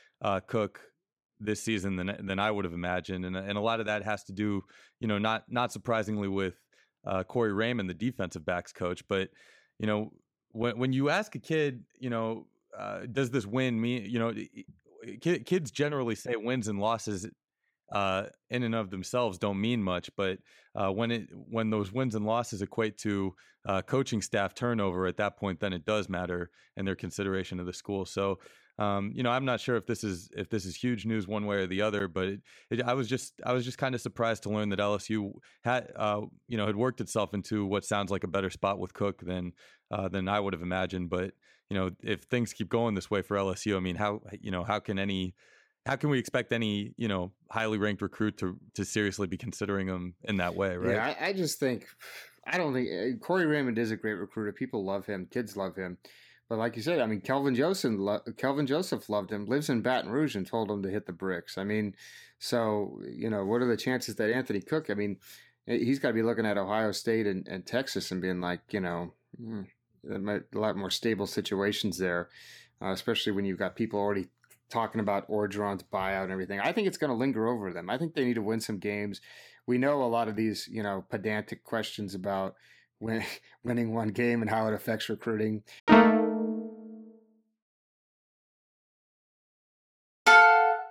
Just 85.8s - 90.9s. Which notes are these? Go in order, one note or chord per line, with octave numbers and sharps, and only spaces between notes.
A3 A#3 D#4 A#4
A4 F5 F#5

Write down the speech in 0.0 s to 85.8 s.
uh, Cook this season than than I would have imagined, and and a lot of that has to do, you know, not not surprisingly with uh, Corey Raymond, the defensive backs coach, but you know, when when you ask a kid, you know, uh, does this win mean, you know, kids generally say wins and losses uh, in and of themselves don't mean much, but uh, when it when those wins and losses equate to uh, coaching staff turnover, at that point, then it does matter in their consideration of the school. So, um, you know, I'm not sure if this is if this is huge news one way or the other, but it, it, I was just I was just kind of surprised to learn that LSU had uh, you know had worked itself into what sounds like a better spot with Cook than uh, than I would have imagined. But you know, if things keep going this way for LSU, I mean, how you know how can any how can we expect any you know highly ranked recruit to to seriously be considering him in that way right? Yeah i, I just think i don't think uh, corey raymond is a great recruiter. People love him. Kids love him. But like you said i mean kelvin joseph lo- kelvin joseph loved him lives in baton rouge and told him to hit the bricks. I mean so you know what are the chances that anthony cook i mean he's got to be looking at ohio state and, and texas and being like you know hmm, a lot more stable situations there uh, especially when you've got people already talking about Orgeron's buyout and everything. I think it's going to linger over them. I think they need to win some games. We know a lot of these, you know, pedantic questions about win, winning one game and how it affects recruiting